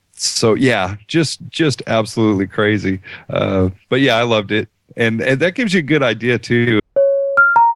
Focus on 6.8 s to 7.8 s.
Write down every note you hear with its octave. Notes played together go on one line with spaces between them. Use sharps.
C#5
F6
A#5